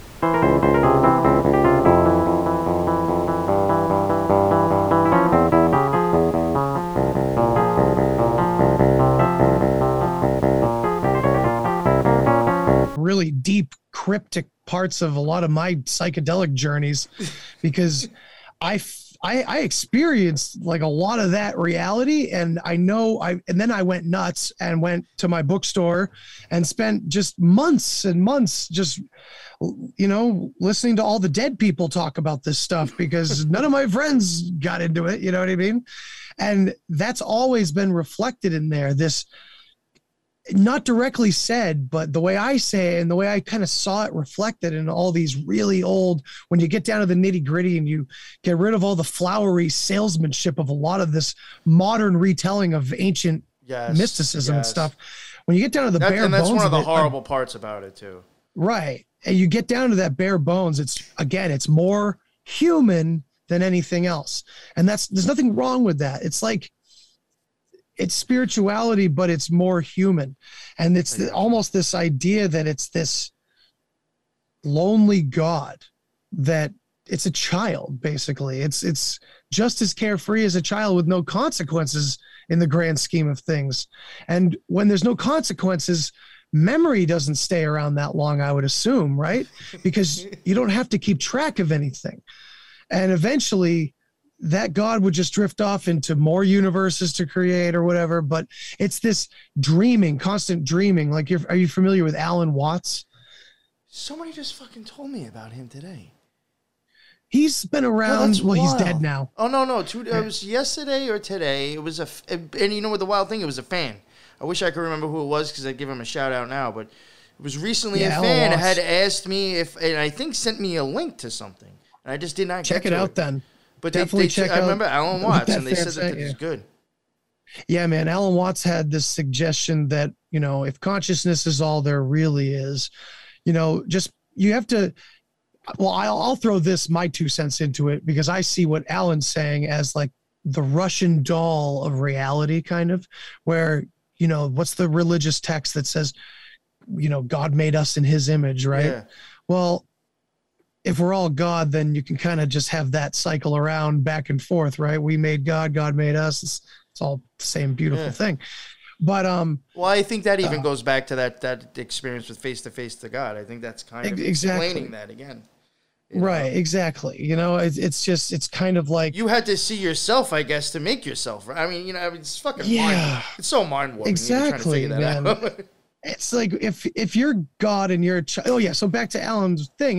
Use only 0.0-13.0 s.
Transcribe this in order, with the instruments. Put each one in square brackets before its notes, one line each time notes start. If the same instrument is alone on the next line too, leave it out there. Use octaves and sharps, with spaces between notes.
[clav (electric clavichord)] E3 C5
A#4
C#2 C5
C#2 C5
A#4
C3 G#4
E3 C4
C#2 C4
C#2
G4
C3 F4
F2 E4
E3
F2
E3
F2
E3
F2
E3
G2
E3
G2
E3
G2
E3
G2
E3
E4
F3 C#4
E2 C4
E2 E4
C#3 G4
F3 G#4
E2
E2
C#3
F3
C2
C2
A#2
F3 G#4
C2
C2
A#2
F3
C2
C2
C3
F3 E5
C2
C2
C3
F3
C2
C2
A#2
F3 G#4
C2 G4
C5
C2 C#5
G4
A#2 F4
F3 G4
C2 E4
C2 A#3
A#2 C#4
F3 C#4
C2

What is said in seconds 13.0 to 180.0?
really deep cryptic parts of a lot of my psychedelic journeys because I I, I experienced like a lot of that reality and I know I and then I went nuts and went to my bookstore and spent just months and months just you know listening to all the dead people talk about this stuff because none of my friends got into it, you know what I mean? And that's always been reflected in there this not directly said, but the way I say it and the way I kind of saw it reflected in all these really old, when you get down to the nitty gritty and you get rid of all the flowery salesmanship of a lot of this modern retelling of ancient Yes, mysticism and stuff. When you get down to the That- bare and that's bones one of the it, like, horrible parts about it too. right. And you get down to that bare bones, it's again, it's more human than anything else. And that's there's nothing wrong with that. It's like it's spirituality, but it's more human. And it's the, almost this idea that it's this lonely God that it's a child, basically. It's it's just as carefree as a child with no consequences in the grand scheme of things. And when there's no consequences, memory doesn't stay around that long, I would assume, right? Because you don't have to keep track of anything. And eventually that God would just drift off into more universes to create or whatever. But it's this dreaming, constant dreaming. Like, you're, are you familiar with Alan Watts? Somebody just fucking told me about him today. He's been around. that's well, he's dead now. Oh no, no, two, it was yesterday or today. It was a, and you know what the wild thing? It was a fan. I wish I could remember who it was because I'd give him a shout out now. But it was recently Yeah, a fan had asked me if, and I think sent me a link to something, and I just did not Check it to out then. But they- Definitely they, check I out remember Alan Watts, and they said that it was good. Yeah, man. Alan Watts had this suggestion that, you know, if consciousness is all there really is, you know, just you have to. Well, I'll, I'll throw this, my two cents into it, because I see what Alan's saying as like the Russian doll of reality, kind of, where, you know, what's the religious text that says, you know, God made us in his image, right? Yeah. Well, if we're all God, then you can kind of just have that cycle around back and forth, right? We made God, God made us. It's, it's all the same beautiful Yeah. thing. But um, Well, I think that Uh. even goes back to that that experience with face to face to God. I think that's kind of exactly. explaining that again. You know? right, exactly. You know, it's, it's just it's kind of like You had to see yourself, I guess, to make yourself. Right? I mean, you know, I mean, it's fucking Yeah. mind. It's so mind warping. Exactly, man. Out. it's like if if you're God and you're a child. Oh yeah. So back to Alan's thing.